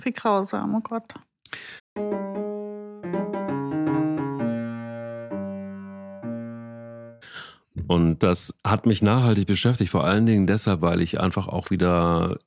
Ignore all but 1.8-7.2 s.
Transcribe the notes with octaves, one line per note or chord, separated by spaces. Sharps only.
G#3
G3
G#3
F3
G3
G#3
G3
C#3
D#3
C#3
D#3
C#3
A#2
G2
A#2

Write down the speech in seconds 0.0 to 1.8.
Wie grausam, oh Gott.